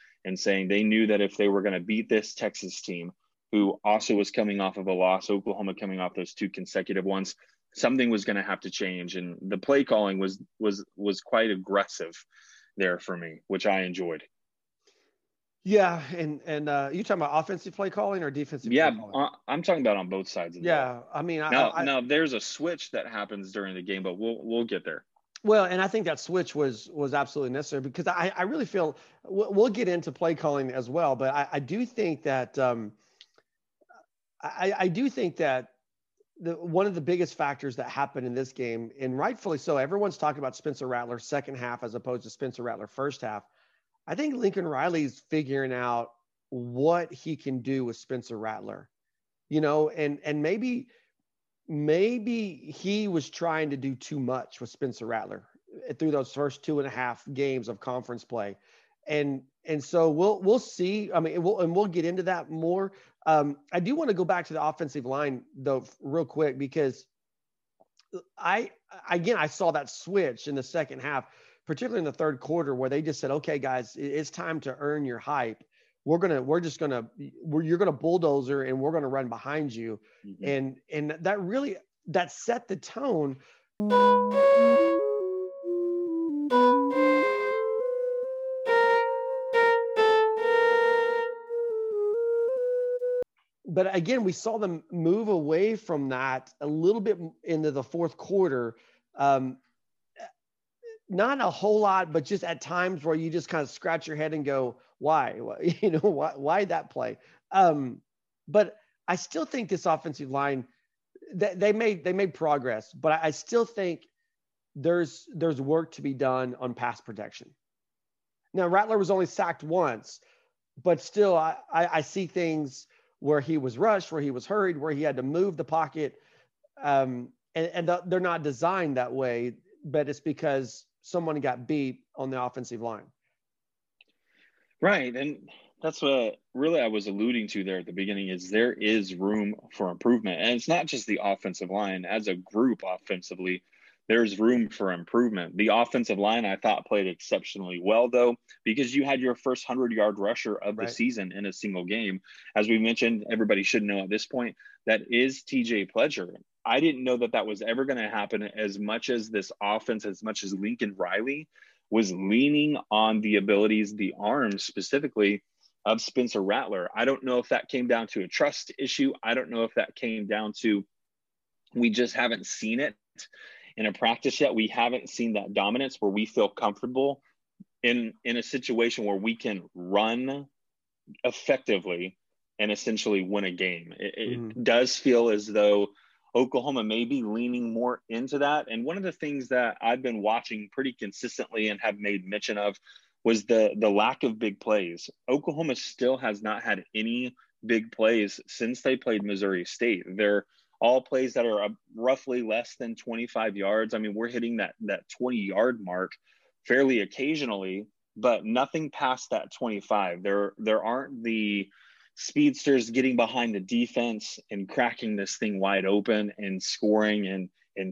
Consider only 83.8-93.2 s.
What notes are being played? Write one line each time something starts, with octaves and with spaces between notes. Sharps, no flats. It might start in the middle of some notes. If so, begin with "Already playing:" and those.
Already playing: G#3
B4
C#5
A#3
E4
G#4
F#4
F4
E4
D4
B3 B4
C#4
D4 C5
G#4
A4
B4
C5
A#4
A#4
A4
A#4 B4
A#4
A4
G#4
A#4
C5
B4
B4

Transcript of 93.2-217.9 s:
But again, we saw them move away from that a little bit into the fourth quarter. Um, not a whole lot, but just at times where you just kind of scratch your head and go, why? You know, why, why that play? Um, but I still think this offensive line, they, they made they made progress, but I still think there's there's work to be done on pass protection. Now Rattler was only sacked once, but still I, I, I see things where he was rushed, where he was hurried, where he had to move the pocket. Um, and, and the, they're not designed that way, but it's because someone got beat on the offensive line. Right. And that's what really I was alluding to there at the beginning is there is room for improvement. And it's not just the offensive line as a group offensively, there's room for improvement. The offensive line I thought played exceptionally well though because you had your first 100-yard rusher of the right. season in a single game. As we mentioned, everybody should know at this point that is TJ Pledger. I didn't know that that was ever going to happen as much as this offense, as much as Lincoln Riley was leaning on the abilities, the arms specifically of Spencer Rattler. I don't know if that came down to a trust issue. I don't know if that came down to we just haven't seen it in a practice yet. We haven't seen that dominance where we feel comfortable in in a situation where we can run effectively and essentially win a game. It, mm-hmm. it does feel as though Oklahoma may be leaning more into that. And one of the things that I've been watching pretty consistently and have made mention of was the the lack of big plays. Oklahoma still has not had any big plays since they played Missouri State. They're all plays that are roughly less than 25 yards. I mean, we're hitting that that 20 yard mark fairly occasionally, but nothing past that 25. There there aren't the speedsters getting behind the defense and cracking this thing wide open and scoring in in